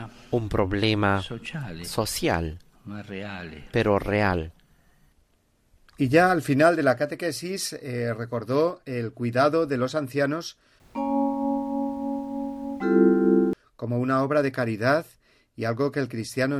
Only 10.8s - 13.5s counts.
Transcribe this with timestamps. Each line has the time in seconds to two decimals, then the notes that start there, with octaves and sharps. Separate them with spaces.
10.95 A#3 C#4 C#5 G#5
12.80 G3 C4 E4 F4 G4 A4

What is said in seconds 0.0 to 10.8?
un problema social, pero real. Y ya al final de la catequesis eh, recordó el cuidado de los ancianos